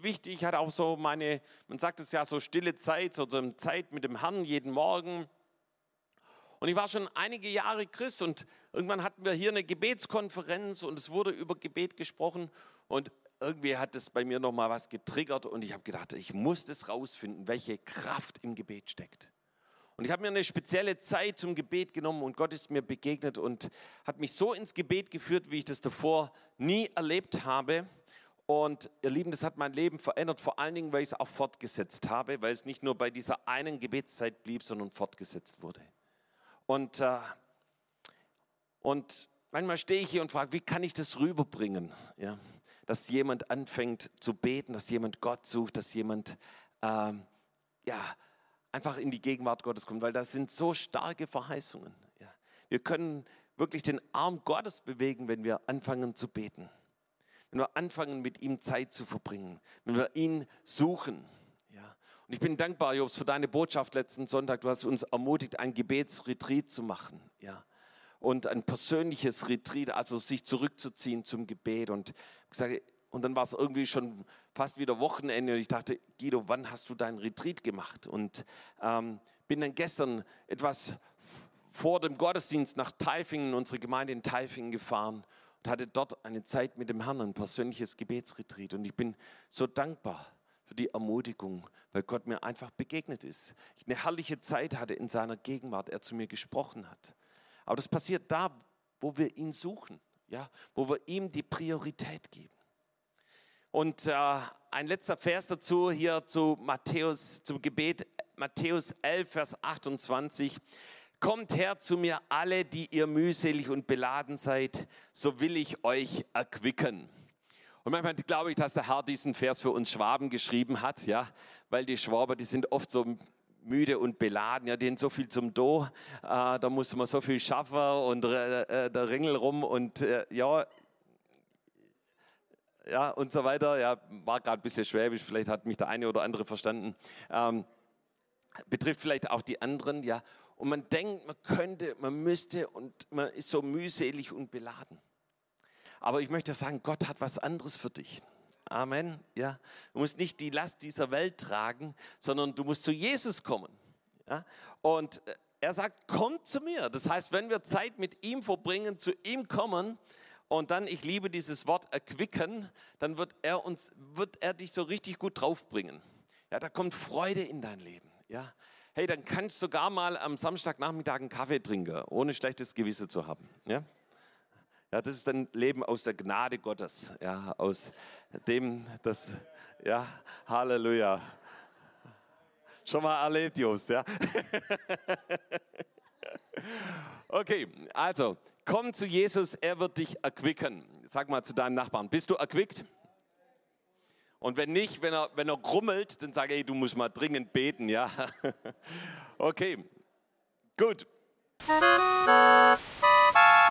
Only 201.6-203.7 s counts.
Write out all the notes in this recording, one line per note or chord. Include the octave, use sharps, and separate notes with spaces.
D#4 A#5
F4 C#5 C6 D#6 F#6
F#4 D#6
B3 A4 C#5 F#6
D5 B5 D#6
F5 G#5 A5 C#6 E6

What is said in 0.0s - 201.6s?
wichtig. Ich hatte auch so meine, man sagt es ja so stille Zeit, so eine Zeit mit dem Herrn jeden Morgen. Und ich war schon einige Jahre Christ und irgendwann hatten wir hier eine Gebetskonferenz und es wurde über Gebet gesprochen und irgendwie hat es bei mir noch mal was getriggert und ich habe gedacht, ich muss das rausfinden, welche Kraft im Gebet steckt. Und ich habe mir eine spezielle Zeit zum Gebet genommen und Gott ist mir begegnet und hat mich so ins Gebet geführt, wie ich das davor nie erlebt habe. Und ihr Lieben, das hat mein Leben verändert, vor allen Dingen, weil ich es auch fortgesetzt habe, weil es nicht nur bei dieser einen Gebetszeit blieb, sondern fortgesetzt wurde. Und, äh, und manchmal stehe ich hier und frage, wie kann ich das rüberbringen? Ja? Dass jemand anfängt zu beten, dass jemand Gott sucht, dass jemand äh, ja, einfach in die Gegenwart Gottes kommt, weil das sind so starke Verheißungen. Ja? Wir können wirklich den Arm Gottes bewegen, wenn wir anfangen zu beten. Wenn wir anfangen, mit ihm Zeit zu verbringen. Wenn wir ihn suchen. Ja. Und ich bin dankbar, Jobs, für deine Botschaft letzten Sonntag. Du hast uns ermutigt, ein Gebetsretreat zu machen. Ja. Und ein persönliches Retreat, also sich zurückzuziehen zum Gebet. Und, gesagt, und dann war es irgendwie schon fast wieder Wochenende. Und ich dachte, Guido, wann hast du dein Retreat gemacht? Und ähm, bin dann gestern etwas vor dem Gottesdienst nach Taifingen, unsere Gemeinde in Taifingen gefahren und hatte dort eine Zeit mit dem Herrn, ein persönliches Gebetsretreat. Und ich bin so dankbar für die Ermutigung, weil Gott mir einfach begegnet ist. Ich eine herrliche Zeit hatte in seiner Gegenwart, er zu mir gesprochen hat. Aber das passiert da, wo wir ihn suchen, ja, wo wir ihm die Priorität geben. Und äh, ein letzter Vers dazu hier zu Matthäus, zum Gebet, Matthäus 11, Vers 28. Kommt her zu mir alle, die ihr mühselig und beladen seid, so will ich euch erquicken. Und manchmal glaube ich, dass der Herr diesen Vers für uns Schwaben geschrieben hat, ja, weil die Schwaber, die sind oft so müde und beladen, ja, denen so viel zum Do, äh, da muss man so viel schaffen und äh, der Ringel rum und äh, ja, ja und so weiter. Ja, war gerade ein bisschen schwäbisch, vielleicht hat mich der eine oder andere verstanden. Ähm, betrifft vielleicht auch die anderen, ja. Und man denkt, man könnte, man müsste und man ist so mühselig und beladen. Aber ich möchte sagen, Gott hat was anderes für dich. Amen. Ja, du musst nicht die Last dieser Welt tragen, sondern du musst zu Jesus kommen. Ja, und äh, er sagt, kommt zu mir. Das heißt, wenn wir Zeit mit ihm verbringen, zu ihm kommen und dann, ich liebe dieses Wort erquicken, dann wird er uns, wird er dich so richtig gut draufbringen. Ja, da kommt Freude in dein Leben. ja, hey, dann kannst du sogar mal am Samstagnachmittag einen Kaffee trinken, ohne schlechtes Gewissen zu haben. Ja? Ja, das ist dann Leben aus der Gnade Gottes, ja, aus dem, das, ja, Halleluja. Schon mal erlebt, Jost, ja? okay, also, komm zu Jesus, er wird dich erquicken. Sag mal zu deinem Nachbarn, bist du erquickt? Und wenn nicht, wenn er, wenn er grummelt, dann sage ich, du musst mal dringend beten, ja? okay, gut.